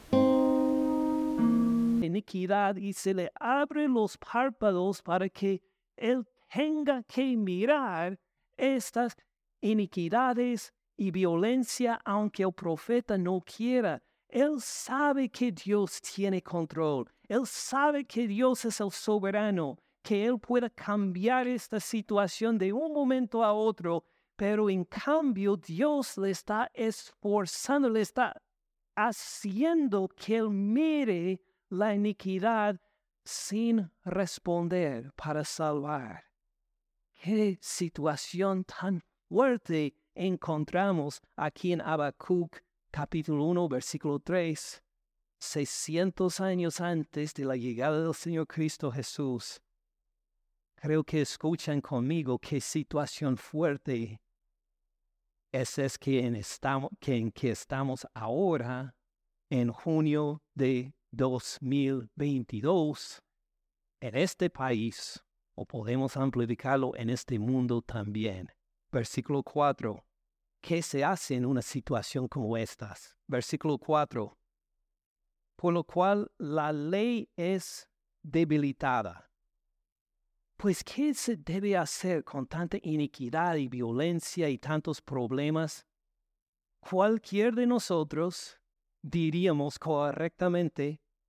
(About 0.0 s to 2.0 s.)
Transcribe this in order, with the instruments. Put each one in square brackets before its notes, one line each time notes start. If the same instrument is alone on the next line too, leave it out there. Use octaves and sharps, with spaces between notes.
[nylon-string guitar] C4 [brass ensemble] D#4
[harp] E3 A#3